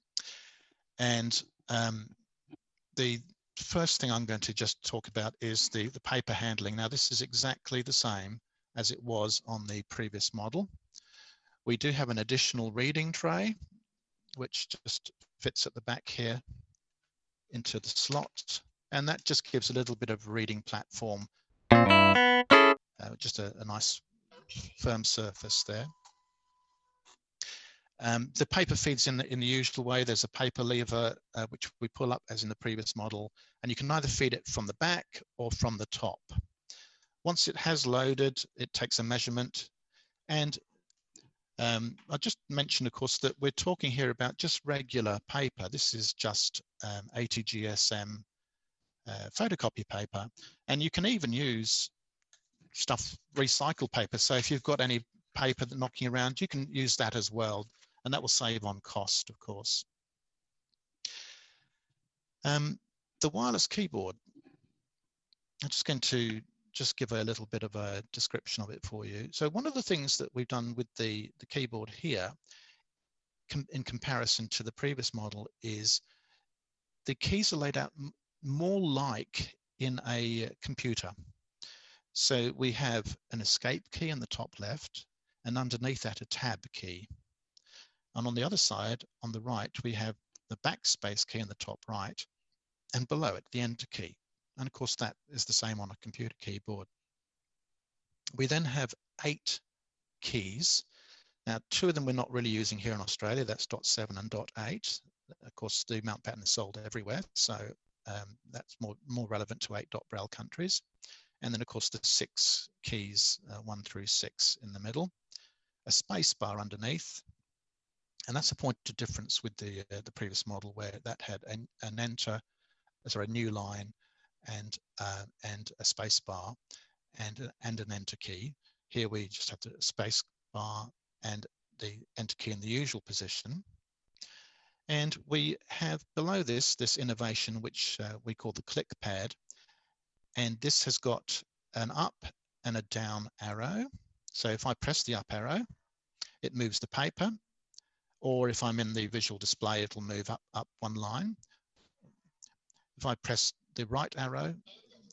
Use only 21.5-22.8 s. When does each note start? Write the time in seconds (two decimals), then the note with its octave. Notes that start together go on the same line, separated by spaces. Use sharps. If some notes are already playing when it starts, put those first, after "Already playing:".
21.72 A#2 C4
21.86 G2 E4
22.15 B3
22.51 C#4 E4 G#4 A4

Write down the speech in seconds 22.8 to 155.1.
uh, just a, a, nice firm surface there. Um, the paper feeds in the, in the usual way. There's a paper lever uh, which we pull up as in the previous model, and you can either feed it from the back or from the top. Once it has loaded, it takes a measurement. And um, I just mentioned, of course, that we're talking here about just regular paper. This is just um, ATGSM uh, photocopy paper. And you can even use stuff, recycled paper. So if you've got any paper knocking around, you can use that as well and that will save on cost, of course. Um, the wireless keyboard, I'm just going to just give a little bit of a description of it for you. So one of the things that we've done with the, the keyboard here com in comparison to the previous model is the keys are laid out more like in a computer. So we have an escape key in the top left and underneath that a tab key. And on the other side, on the right, we have the backspace key in the top right, and below it, the enter key. And of course, that is the same on a computer keyboard. We then have eight keys. Now, two of them we're not really using here in Australia. That's dot seven and dot eight. Of course, the Mountbatten is sold everywhere, so um, that's more, more relevant to eight dot braille countries. And then, of course, the six keys, uh, one through six in the middle. A space bar underneath, and that's a point of difference with the uh, the previous model where that had an, an enter, sorry, a new line, and uh, and a space bar, and and an enter key. Here we just have the space bar and the enter key in the usual position. And we have below this this innovation which uh, we call the click pad, and this has got an up and a down arrow. So if I press the up arrow, it moves the paper or if I'm in the visual display, it'll move up, up one line. If I press the right arrow,